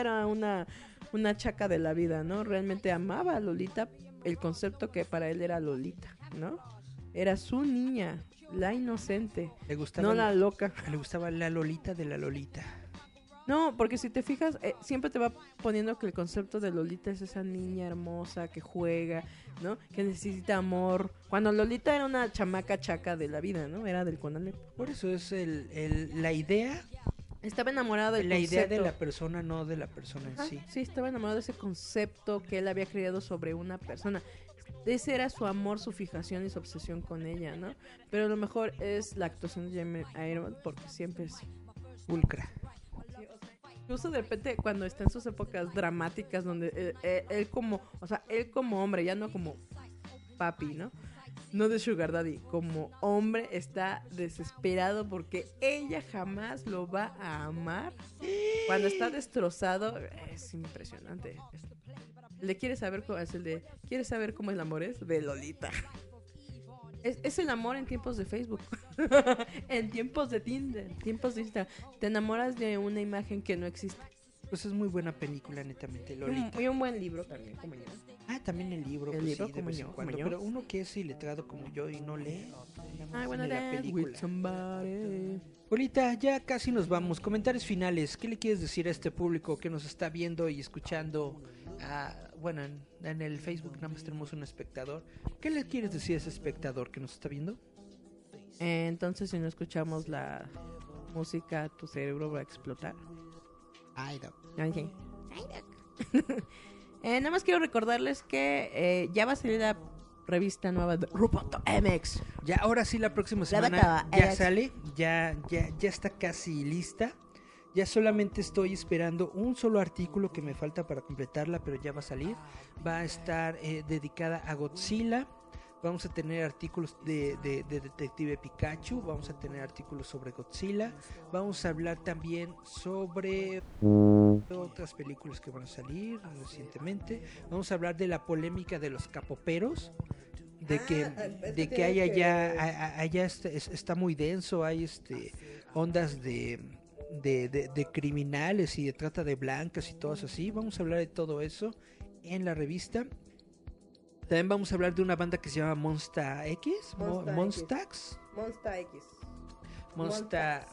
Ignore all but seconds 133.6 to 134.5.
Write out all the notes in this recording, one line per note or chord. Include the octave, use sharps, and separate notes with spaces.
G#2